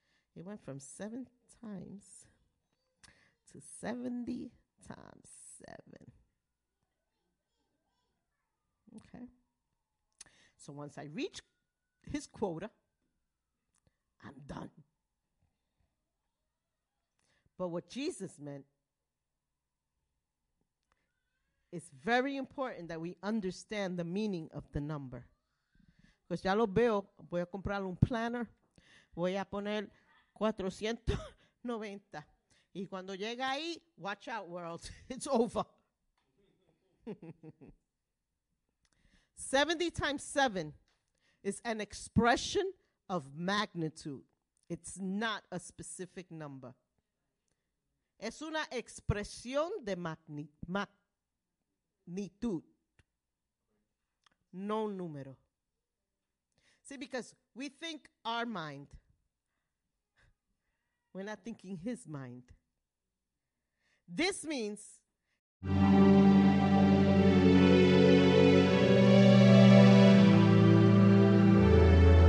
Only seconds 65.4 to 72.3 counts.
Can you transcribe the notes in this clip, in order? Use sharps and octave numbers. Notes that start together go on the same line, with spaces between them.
F#2 D3 G3 G4
F#2 C#3 F#3 A4
B4
B2 G3 C#5
D5
E5
B4
A2 E3 G3 G4
E2 C#3 F#3 A4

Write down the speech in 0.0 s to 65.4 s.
It went from 7 times to 70 times 7. Okay. So once I reach his quota, I'm done. But what Jesus meant it's very important that we understand the meaning of the number. Pues ya lo veo, voy a comprar un planner, voy a poner 490. Y cuando llega ahí, watch out world, it's over. 70 times 7 is an expression of magnitude. It's not a specific number. Es una expresión de magni- magnitud, no número. See, because we think our mind, we're not thinking his mind. This means